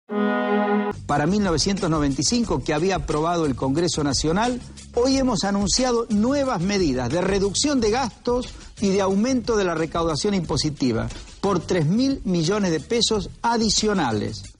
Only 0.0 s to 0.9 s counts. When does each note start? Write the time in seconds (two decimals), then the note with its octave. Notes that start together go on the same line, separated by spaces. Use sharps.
0.12 G#3 B3